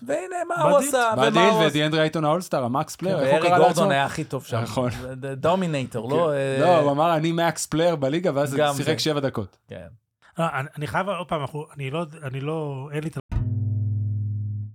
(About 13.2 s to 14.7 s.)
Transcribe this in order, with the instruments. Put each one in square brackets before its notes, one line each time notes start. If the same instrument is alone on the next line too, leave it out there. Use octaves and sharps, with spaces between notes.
[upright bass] G#2 B2